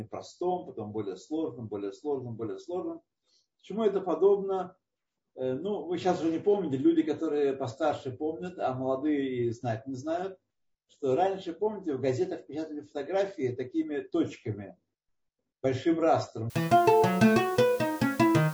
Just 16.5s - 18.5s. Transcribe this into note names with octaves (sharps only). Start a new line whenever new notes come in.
E3
F4
A4
F#3
A3
F#4
B4
D#4
C#4
E4
D#3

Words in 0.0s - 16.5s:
простом, потом более сложном, более сложном, более сложном. Чему это подобно? Э, ну, вы сейчас уже не помните, люди, которые постарше помнят, а молодые знать не знают, что раньше, помните, в газетах печатали фотографии такими точками, большим растром,